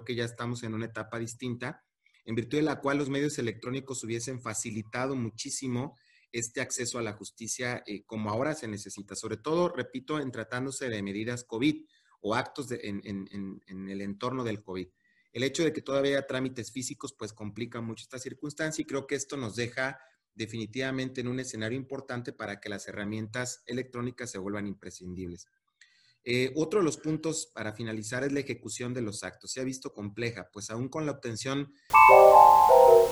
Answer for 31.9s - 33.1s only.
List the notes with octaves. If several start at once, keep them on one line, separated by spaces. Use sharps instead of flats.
A5 B5 C6 D6 C#7 E7
G4 C5 D5 D#5 F#5 G5
F#5 G#5 A5 C6
B4 C5 E5 G5 A#5
F#4 A#4 E5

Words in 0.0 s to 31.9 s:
que ya estamos en una etapa distinta, en virtud de la cual los medios electrónicos hubiesen facilitado muchísimo este acceso a la justicia eh, como ahora se necesita, sobre todo, repito, en tratándose de medidas COVID o actos en, en, el entorno del COVID. El hecho de que todavía haya trámites físicos, pues complica mucho esta circunstancia y creo que esto nos deja definitivamente en un escenario importante para que las herramientas electrónicas se vuelvan imprescindibles. Eh, otro de los puntos para finalizar es la ejecución de los actos. Se ha visto compleja, pues aún con la obtención